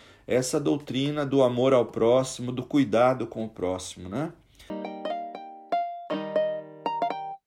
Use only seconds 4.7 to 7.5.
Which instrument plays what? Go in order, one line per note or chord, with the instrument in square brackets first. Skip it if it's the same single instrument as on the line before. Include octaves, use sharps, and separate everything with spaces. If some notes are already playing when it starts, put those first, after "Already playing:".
Already playing: [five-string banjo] G3 A#3 D#4
G5
D#5
F5
G5
F5
D#3 G3 D#4 D#5
D#5
A#5
F5
G5